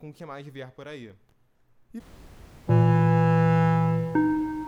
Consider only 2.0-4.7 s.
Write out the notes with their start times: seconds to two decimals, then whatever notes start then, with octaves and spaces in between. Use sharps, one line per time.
2.69 A#2 E3
4.15 D#4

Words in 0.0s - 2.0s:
com o que mais vier por aí. E